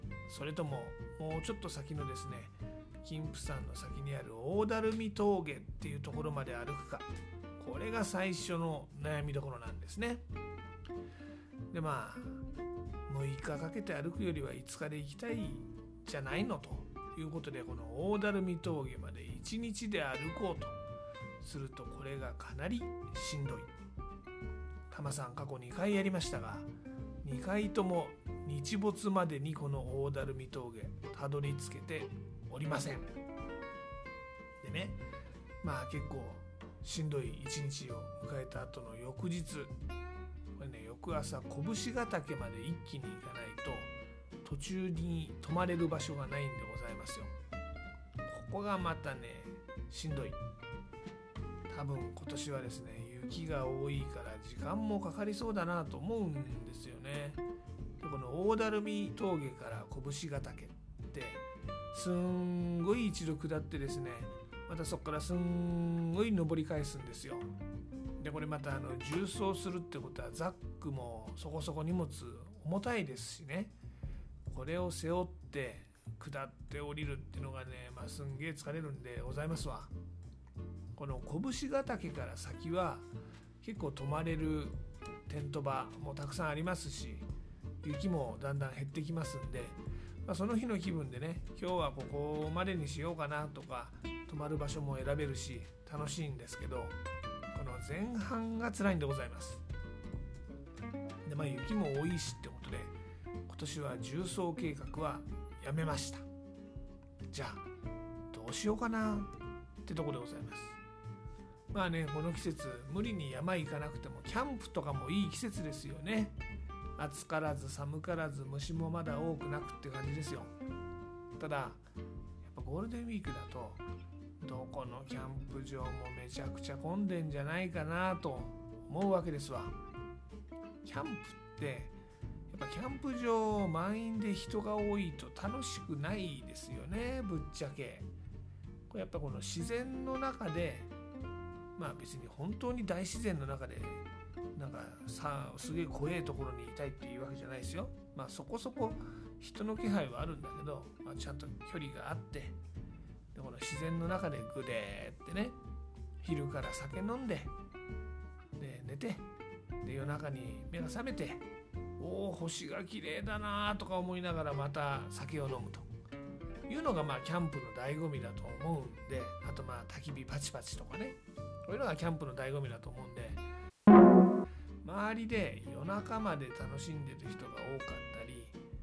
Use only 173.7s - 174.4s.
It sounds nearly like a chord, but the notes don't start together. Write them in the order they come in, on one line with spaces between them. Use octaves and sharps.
G#3 F#4 F4 B3 F#3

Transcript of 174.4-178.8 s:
周りで夜中まで楽しんでる人が多かったり